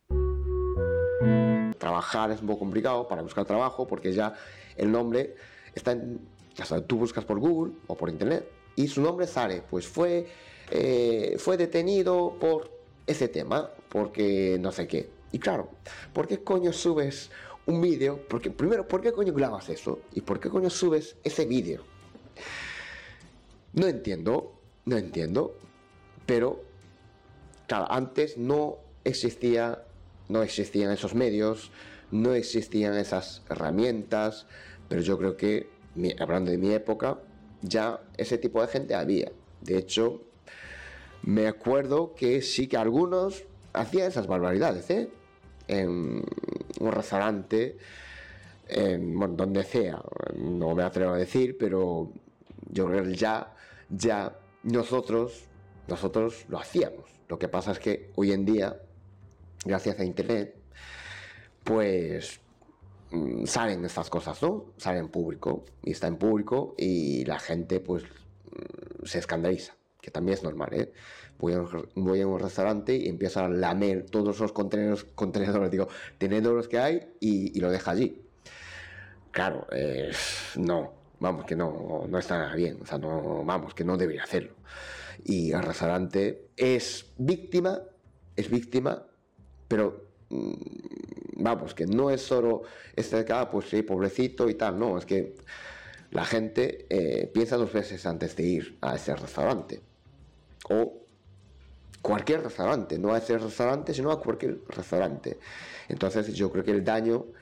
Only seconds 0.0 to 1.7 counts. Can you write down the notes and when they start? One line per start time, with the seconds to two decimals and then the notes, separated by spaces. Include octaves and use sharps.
0.11 C#2 F#4
0.43 F#4
0.76 F2 B4
1.21 B2 A3 E4